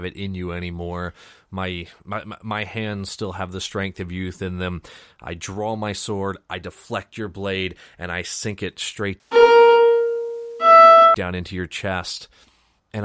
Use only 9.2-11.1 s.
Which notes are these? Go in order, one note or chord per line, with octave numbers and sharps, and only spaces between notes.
A#4
E5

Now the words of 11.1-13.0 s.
down into your chest. And